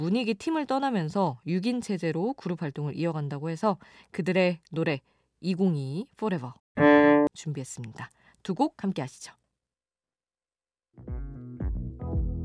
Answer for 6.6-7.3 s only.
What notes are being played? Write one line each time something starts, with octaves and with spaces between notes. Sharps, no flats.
D3